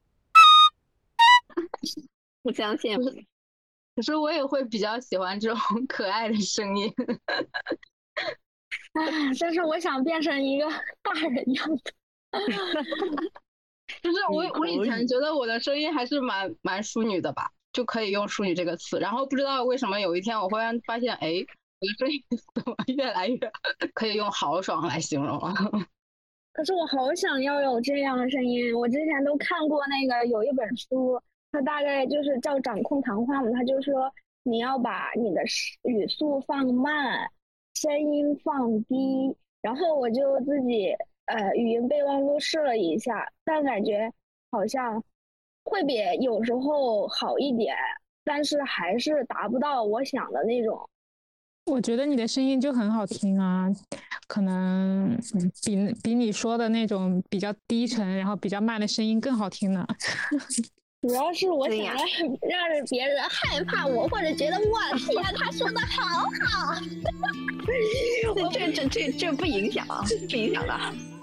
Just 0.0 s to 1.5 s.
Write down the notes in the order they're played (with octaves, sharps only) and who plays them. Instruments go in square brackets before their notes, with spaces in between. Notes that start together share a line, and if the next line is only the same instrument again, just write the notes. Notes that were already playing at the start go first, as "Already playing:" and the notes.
[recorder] E6
D#6
A#5
B5